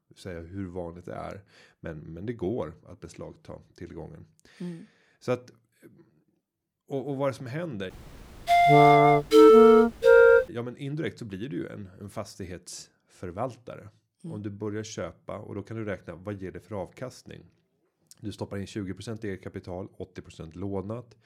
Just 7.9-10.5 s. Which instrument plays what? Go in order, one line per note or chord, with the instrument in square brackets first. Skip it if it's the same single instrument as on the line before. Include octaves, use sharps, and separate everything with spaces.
[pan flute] F5
[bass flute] D3
[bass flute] D#4 [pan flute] A4
[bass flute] A#3
[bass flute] A#4 [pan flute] C5